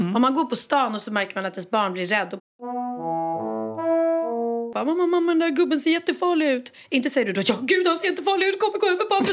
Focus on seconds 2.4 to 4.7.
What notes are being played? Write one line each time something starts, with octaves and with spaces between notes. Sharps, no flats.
B3
E3
A2
E4
A#3